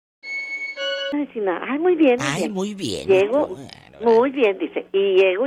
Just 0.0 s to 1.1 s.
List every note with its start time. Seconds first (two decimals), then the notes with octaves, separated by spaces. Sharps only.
0.24 C#7
0.76 C#5 F#6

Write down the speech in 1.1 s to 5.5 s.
vecina? Ay, muy bien. Ay, bien". muy bien. Llego, muy bien, dice, y llego